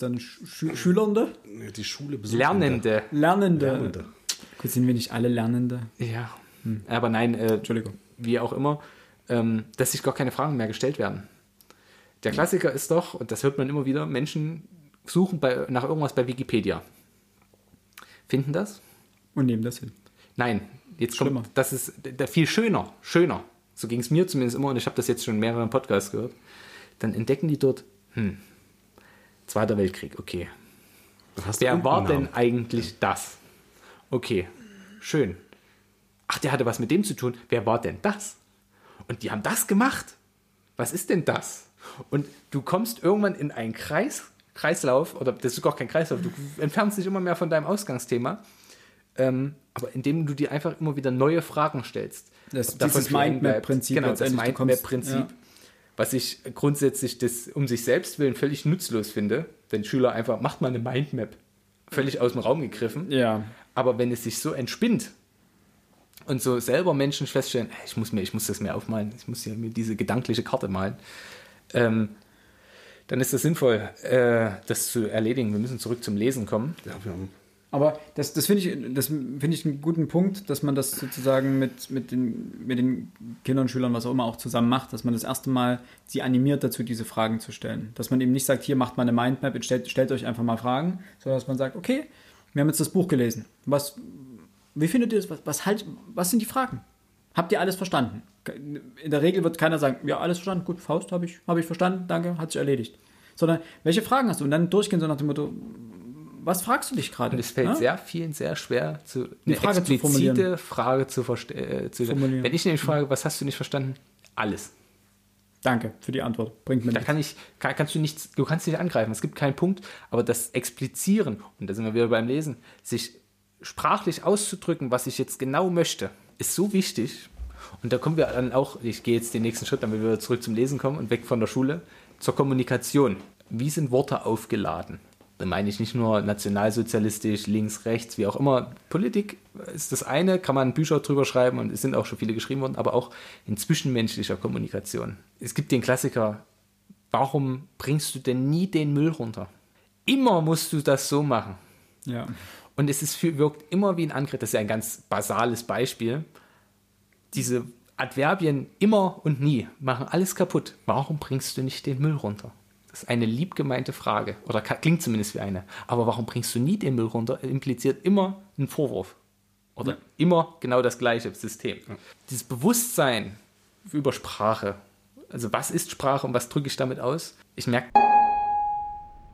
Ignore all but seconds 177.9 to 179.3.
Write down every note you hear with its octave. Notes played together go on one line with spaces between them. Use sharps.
G#5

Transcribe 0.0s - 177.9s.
dann Schü Schülernde? Die Schule besuchen. Lernende. Lernende. Lernende. Gut, sind wir nicht alle Lernende? Ja. Aber nein, äh, Entschuldigung. wie auch immer, ähm, dass sich gar keine Fragen mehr gestellt werden. Der Klassiker ist doch, und das hört man immer wieder, Menschen suchen bei, nach irgendwas bei Wikipedia. Finden das? Und nehmen das hin. Nein, jetzt Schlimmer. kommt, das ist da viel schöner, schöner. So ging es mir zumindest immer und ich habe das jetzt schon in mehreren Podcasts gehört. Dann entdecken die dort, hm, Zweiter Weltkrieg, okay. Das hast du Wer war denn eigentlich das? Okay, schön. Ach, der hatte was mit dem zu tun. Wer war denn das? Und die haben das gemacht. Was ist denn das? Und du kommst irgendwann in einen Kreis, Kreislauf, oder das ist gar kein Kreislauf, du entfernst dich immer mehr von deinem Ausgangsthema, ähm, aber indem du dir einfach immer wieder neue Fragen stellst. Das- dieses Mindmap-Prinzip. Genau, das Mindmap-Prinzip ja. was ich grundsätzlich das um sich selbst willen völlig nutzlos finde, wenn Schüler einfach, macht mal eine Mindmap, völlig aus dem Raum gegriffen. Ja. Aber wenn es sich so entspinnt und so selber Menschen feststellen, "Ey, ich muss mir, ich muss das mir aufmalen, ich muss hier mir diese gedankliche Karte malen, ähm, dann ist es sinnvoll, äh, das zu erledigen. Wir müssen zurück zum Lesen kommen. Ja, wir haben Aber das, das finde ich, das finde ich einen guten Punkt, dass man das sozusagen mit, mit, den, mit den Kindern, Schülern, was auch immer auch zusammen macht, dass man das erste Mal sie animiert dazu, diese Fragen zu stellen. Dass man eben nicht sagt, hier macht mal eine Mindmap, stellt, stellt euch einfach mal Fragen, sondern dass man sagt, okay, wir haben jetzt das Buch gelesen. Was, wie findet ihr das? Was, was, halt, was sind die Fragen? Habt ihr alles verstanden? In der Regel wird keiner sagen, ja, alles verstanden, gut, Faust habe ich, habe ich verstanden, danke, hat sich erledigt. Sondern, welche Fragen hast du? Und dann durchgehen so nach dem Motto, was fragst du dich gerade? Und es fällt Ja? sehr vielen sehr schwer, zu, eine Frage zu formulieren. Frage zu. Äh, zu, Formulieren. wenn ich nämlich frage, was hast du nicht verstanden? Alles. Danke für die Antwort. Bringt mir Da nichts. kann ich, kann, kannst du nichts, du kannst nicht angreifen. Es gibt keinen Punkt, aber das Explizieren, und da sind wir wieder beim Lesen, sich sprachlich auszudrücken, was ich jetzt genau möchte, ist so wichtig. Und da kommen wir dann auch, ich gehe jetzt den nächsten Schritt, damit wir zurück zum Lesen kommen und weg von der Schule, zur Kommunikation. Wie sind Worte aufgeladen? Da meine ich nicht nur nationalsozialistisch, links, rechts, wie auch immer. Politik ist das eine, kann man Bücher drüber schreiben und es sind auch schon viele geschrieben worden, aber auch in zwischenmenschlicher Kommunikation. Es gibt den Klassiker, warum bringst du denn nie den Müll runter? Immer musst du das so machen. Ja. Und es ist wirkt immer wie ein Angriff. Das ist ja ein ganz basales Beispiel. Diese Adverbien immer und nie machen alles kaputt. Warum bringst du nicht den Müll runter? Das ist eine lieb gemeinte Frage. Oder klingt zumindest wie eine. Aber warum bringst du nie den Müll runter? Impliziert immer einen Vorwurf. Oder Ja. immer genau das gleiche System. Dieses Bewusstsein über Sprache. Also was ist Sprache und was drücke ich damit aus? Ich merke